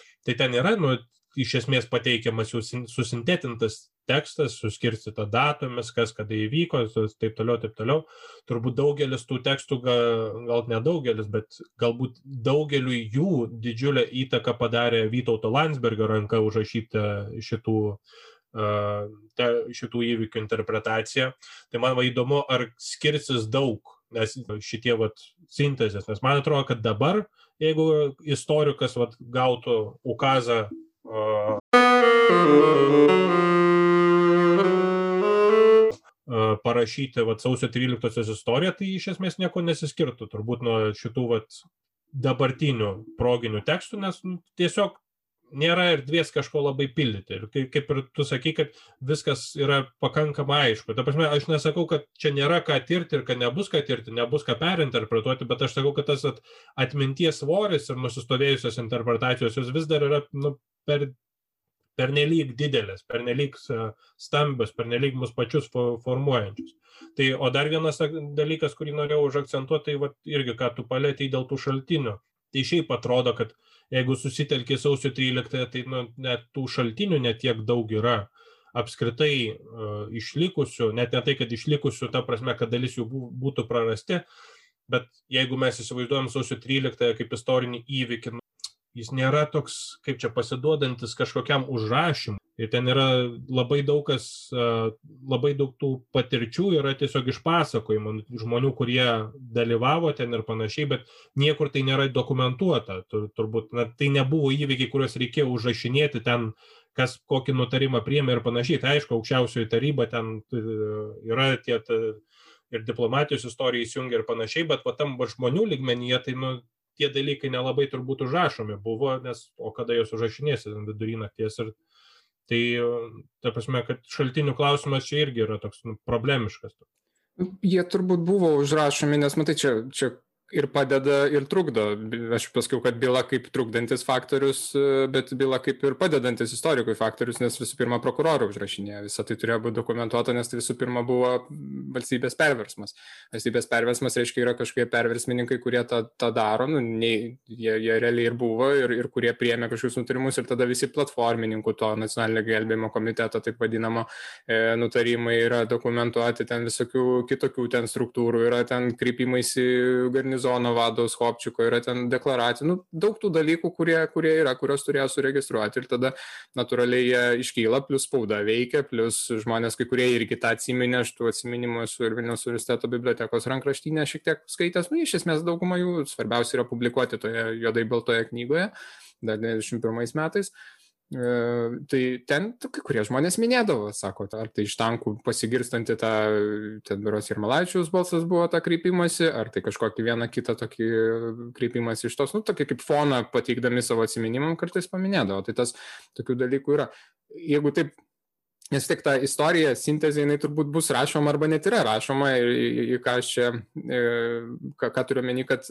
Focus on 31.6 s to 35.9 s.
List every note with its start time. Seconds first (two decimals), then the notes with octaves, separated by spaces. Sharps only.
31.73 B3
32.01 A#3
32.30 F3
32.45 D3
32.60 D#3
32.74 C#3
32.89 D3
33.08 F#3
33.28 F3
34.57 G3
34.63 F#3
35.21 G#3
35.50 A3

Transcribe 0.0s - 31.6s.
Tai ten yra, nu, iš esmės pateikiamas jau susintetintas tekstas, suskirstyta datomis, kas kada įvyko, taip toliau, taip toliau. Turbūt daugelis tų tekstų, gal, gal nedaugelis, bet galbūt daugeliu jų didžiulę įtaką padarė Vytauto Landsbergio ranka užrašyta šitų te, šitų įvykių interpretacija. Tai man va įdomu, ar skirsis daug, nes šitie vat sintezės, nes man atrodo, kad dabar, jeigu istorikas vat gautų ukazą uh,